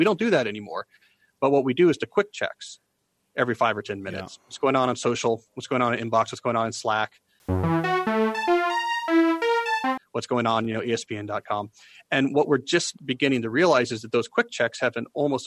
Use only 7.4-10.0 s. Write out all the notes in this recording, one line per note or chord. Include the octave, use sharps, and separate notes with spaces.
F#2
E3
F#4
A3
A5
F4
A#5
E4
A#4
A5
C4